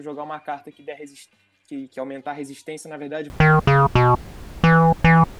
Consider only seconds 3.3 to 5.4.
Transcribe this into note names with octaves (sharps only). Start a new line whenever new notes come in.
D#3
C#3
B2
E3
E3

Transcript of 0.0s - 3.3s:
eu jogar uma carta que der resistência. Que, que aumentar a resistência, na verdade,